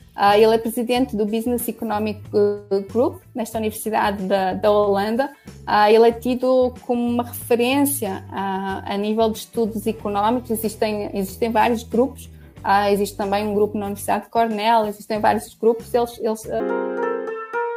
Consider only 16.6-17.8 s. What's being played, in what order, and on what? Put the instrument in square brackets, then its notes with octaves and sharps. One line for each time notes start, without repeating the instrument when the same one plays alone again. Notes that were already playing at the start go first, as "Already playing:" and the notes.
Already playing: [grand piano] G3 C4 F4 G#4 [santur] C5
[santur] A#4
A#4
A4
A4
A#4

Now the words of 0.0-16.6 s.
Uh, ele é presidente do Business Economic Group nesta Universidade da, da Holanda. Uh, ele é tido como uma referência uh, a nível de estudos económicos. Existem, existem vários grupos. existe também um grupo na Universidade de Cornell. Existem vários grupos. Eles, eles,